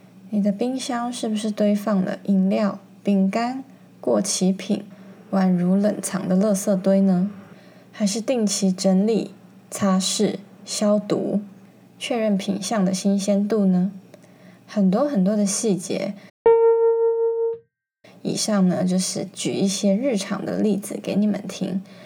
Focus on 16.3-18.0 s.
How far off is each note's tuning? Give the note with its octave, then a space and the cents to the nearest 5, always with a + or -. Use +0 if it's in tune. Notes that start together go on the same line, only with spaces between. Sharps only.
A#4 -30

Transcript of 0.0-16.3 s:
你的冰箱是不是堆放了饮料、饼干、过期品，宛如冷藏的垃圾堆呢？还是定期整理、擦拭、消毒，确认品相的新鲜度呢？很多很多的细节，